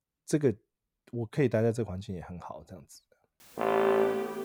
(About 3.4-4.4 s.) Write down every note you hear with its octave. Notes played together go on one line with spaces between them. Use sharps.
A1 A3 B3 G4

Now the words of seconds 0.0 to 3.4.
这个我可以待在这个环境也很好，这样子。